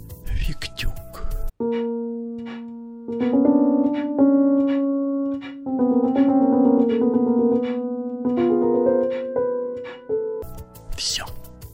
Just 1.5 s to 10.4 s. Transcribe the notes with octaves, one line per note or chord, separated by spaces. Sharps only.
A#3
A#3
B3
C#4
D4
C#4
C4
B3
A#3
C4
C#4
C4
A#3
B3
A#3
A#3
A3
B3
B3
A#3
A#3
B3
B3
F4
G#4
A#4
B4
C5
B4
A4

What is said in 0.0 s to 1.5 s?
Виктюк.